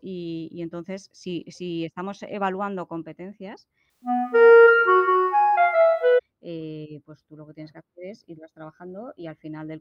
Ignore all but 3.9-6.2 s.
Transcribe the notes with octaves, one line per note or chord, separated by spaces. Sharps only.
B3
A#4
F6
F#4
F#4
G#5
F5
E5
B4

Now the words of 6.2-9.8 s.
eh, pues tú lo que tienes que hacer es irlas trabajando y al final del